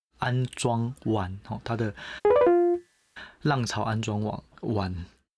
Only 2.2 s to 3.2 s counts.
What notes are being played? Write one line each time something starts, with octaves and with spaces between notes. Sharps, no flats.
G#4
B4
D5
B4
F4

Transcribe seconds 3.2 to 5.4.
浪潮安装完完，